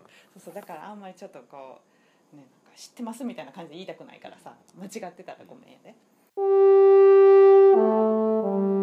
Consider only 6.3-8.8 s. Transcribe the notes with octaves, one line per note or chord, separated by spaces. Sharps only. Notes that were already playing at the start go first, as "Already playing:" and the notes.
G4
A3
G3